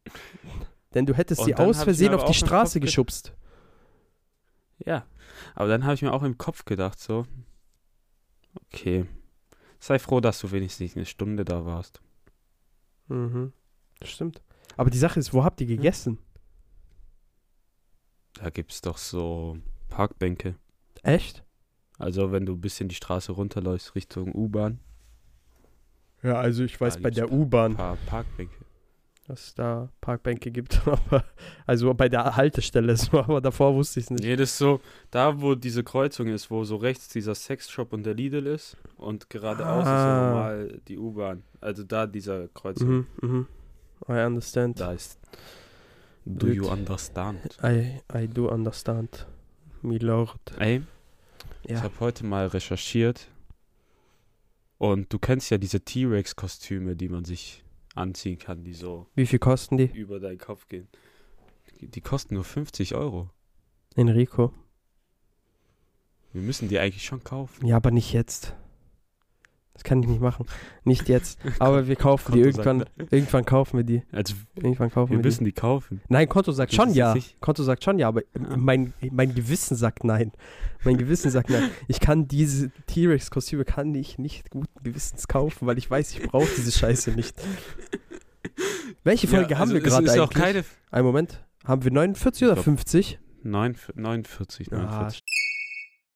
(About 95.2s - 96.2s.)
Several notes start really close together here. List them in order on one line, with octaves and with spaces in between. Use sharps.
E7 D#7 C#7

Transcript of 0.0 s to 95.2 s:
Denn du hättest Und sie aus Versehen auf die Straße geschubst. Ja. Aber dann habe ich mir auch im Kopf gedacht, so, okay, sei froh, dass du wenigstens nicht eine Stunde da warst. Mhm. Das stimmt. Aber die Sache ist, wo habt ihr gegessen? Da gibt es doch so Parkbänke. Echt? Also, wenn du ein bisschen die Straße runterläufst Richtung U-Bahn, Ja, also ich weiß bei der U-Bahn, ein paar Parkbänke. Dass es da Parkbänke gibt. Aber, also bei der Haltestelle so, aber davor wusste ich es nicht. Nee, das ist so, da wo diese Kreuzung ist, wo so rechts dieser Sexshop und der Lidl ist und geradeaus ist Ah. so normal die U-Bahn. Also da dieser Kreuzung, Mhm, mhm. I understand. da ist Do Gut. you understand? I, I do understand, my lord. Ey, ich Ja. habe heute mal recherchiert und du kennst ja diese T-Rex-Kostüme, die man sich anziehen kann, die so Wie viel kosten die? über deinen Kopf gehen. Die, die kosten nur 50 Euro. Enrico. Wir müssen die eigentlich schon kaufen. Ja, aber nicht jetzt. Das kann ich nicht machen. Nicht jetzt. Aber wir kaufen die sagt irgendwann. Irgendwann kaufen wir die. Also Irgendwann kaufen wir wir, die. müssen die kaufen. Nein, Konto sagt Das schon ja. Konto sagt schon ja, aber Ah. mein, mein Gewissen sagt nein. Mein Gewissen sagt nein. Ich kann diese T-Rex-Kostüme kann ich nicht guten Gewissens kaufen, weil ich weiß, ich brauche diese Scheiße nicht. Welche Folge Ja, haben also wir es gerade eigentlich? auch keine Einen Moment. Haben wir 49 oder Ich glaub, 50? 9, 49, Ah, 49.